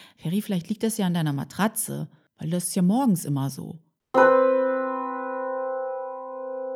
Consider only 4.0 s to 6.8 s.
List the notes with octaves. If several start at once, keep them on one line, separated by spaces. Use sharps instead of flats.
C4 B4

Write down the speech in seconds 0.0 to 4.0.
Ferry, vielleicht liegt das ja an deiner Matratze, weil das ist ja morgens immer so.